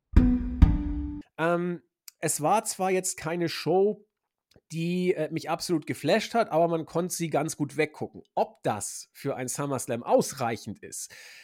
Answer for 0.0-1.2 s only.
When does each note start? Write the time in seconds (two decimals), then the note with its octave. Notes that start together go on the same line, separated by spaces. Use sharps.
0.16 B3
0.62 D4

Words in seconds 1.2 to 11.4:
ähm, es war zwar jetzt keine Show, die äh, mich absolut geflasht hat, aber man konnte sie ganz gut weggucken. Ob das für ein SummerSlam ausreichend ist,